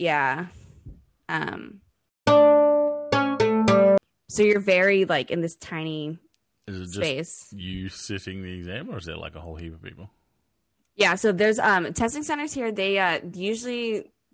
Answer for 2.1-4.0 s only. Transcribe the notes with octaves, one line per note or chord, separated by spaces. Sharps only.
D4
C#4
A3
G3